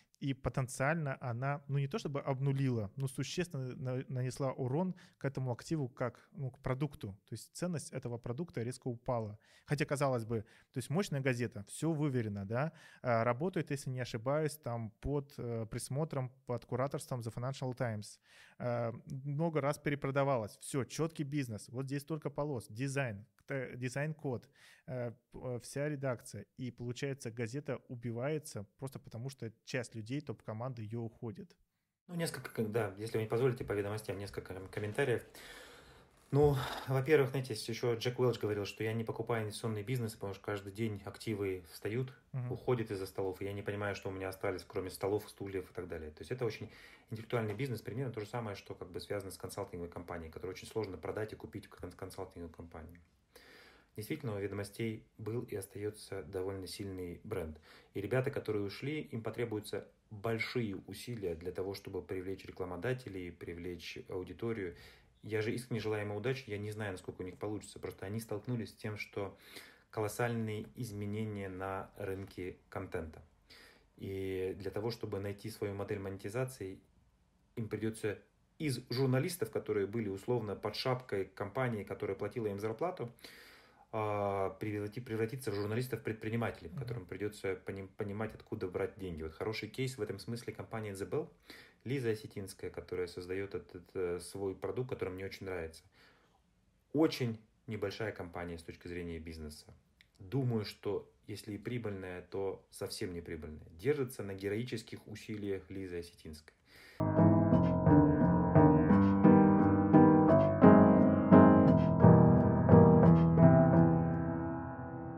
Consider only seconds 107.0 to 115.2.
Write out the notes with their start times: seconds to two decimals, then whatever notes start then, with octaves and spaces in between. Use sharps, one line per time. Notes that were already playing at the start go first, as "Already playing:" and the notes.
Already playing: G#1 G#2
107.16 G#2 E3
107.52 F1
107.86 D#2 D3
108.20 F1
108.55 D#2 D3
108.89 G2
109.24 D#3 G3 B3
109.59 G2
109.93 D#3 G3 B3
110.28 G1
110.62 F#2 D#3 G#3 C4
110.96 G1
111.31 F#2 D#3 G#3 C4
111.66 E1
112.00 E2 B2 G3 A#3
112.34 E1
112.69 E2 B2 G3 A#3
113.03 E2
113.37 C3 E3
113.73 E2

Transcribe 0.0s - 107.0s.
и потенциально она, ну не то чтобы обнулила, но существенно нанесла урон к этому активу как ну, к продукту. То есть ценность этого продукта резко упала. Хотя, казалось бы, то есть мощная газета, все выверено, да, а, работает, если не ошибаюсь, там под э, присмотром, под кураторством The Financial Times. Э, много раз перепродавалась, все, четкий бизнес, вот здесь только полос, дизайн, дизайн-код, э, э, вся редакция. И получается, газета убивается просто потому, что часть людей топ-команды ее уходит. Ну, несколько, да, если вы не позволите по ведомостям, несколько комментариев. Ну, во-первых, знаете, еще Джек Уэлч говорил, что я не покупаю инвестиционный бизнес, потому что каждый день активы встают, uh-huh. уходят из-за столов, и я не понимаю, что у меня остались, кроме столов, стульев и так далее. То есть это очень интеллектуальный бизнес, примерно то же самое, что как бы связано с консалтинговой компанией, которую очень сложно продать и купить консалтинговую компанию. Действительно, у ведомостей был и остается довольно сильный бренд. И ребята, которые ушли, им потребуются большие усилия для того, чтобы привлечь рекламодателей, привлечь аудиторию. Я же искренне желаю им удачи, я не знаю, насколько у них получится. Просто они столкнулись с тем, что колоссальные изменения на рынке контента. И для того, чтобы найти свою модель монетизации, им придется из журналистов, которые были условно под шапкой компании, которая платила им зарплату, превратиться в журналистов-предпринимателей, mm-hmm. которым придется понимать, откуда брать деньги. Вот хороший кейс в этом смысле компания The Bell, Лиза Осетинская, которая создает этот, этот свой продукт, который мне очень нравится. Очень небольшая компания с точки зрения бизнеса. думаю, что если и прибыльная, то совсем не прибыльная. Держится на героических усилиях Лизы Осетинской.